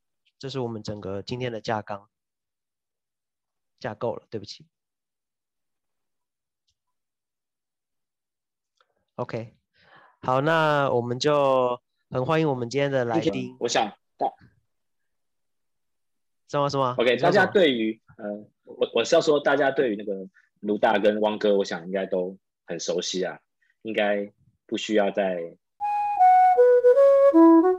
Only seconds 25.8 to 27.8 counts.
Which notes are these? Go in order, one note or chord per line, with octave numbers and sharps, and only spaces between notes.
G#5
F#5
B4
B4
C#5
E4
F#4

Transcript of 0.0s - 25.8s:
这是我们整个今天的架纲架构了，对不起。OK，好，那我们就很欢迎我们今天的来宾。我想大 什么什么？OK，大家对于呃，我我是要说，大家对于那个卢大跟汪哥，我想应该都很熟悉啊，应该不需要再。